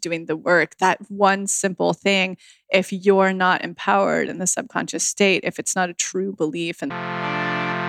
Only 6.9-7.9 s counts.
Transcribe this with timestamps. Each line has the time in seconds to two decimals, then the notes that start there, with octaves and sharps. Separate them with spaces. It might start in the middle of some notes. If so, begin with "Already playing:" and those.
Already playing: C3 F3 A3
7.22 D4 D5